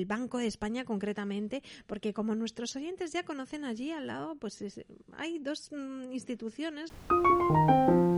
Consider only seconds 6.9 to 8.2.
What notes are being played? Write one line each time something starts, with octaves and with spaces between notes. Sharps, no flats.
F4 D#6
C#6
F4
C6
D#3 A#5
C4 G5
F3